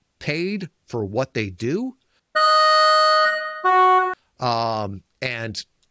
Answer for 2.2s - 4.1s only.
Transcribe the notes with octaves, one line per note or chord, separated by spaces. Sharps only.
D#5 F#6
F#4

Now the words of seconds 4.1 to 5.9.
Um, and